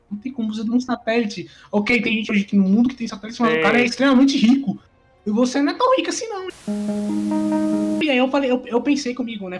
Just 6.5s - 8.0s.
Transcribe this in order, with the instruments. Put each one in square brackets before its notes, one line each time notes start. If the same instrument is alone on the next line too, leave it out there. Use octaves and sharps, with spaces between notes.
[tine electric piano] G#3
G#3
D#4
D#4
D#4
G#3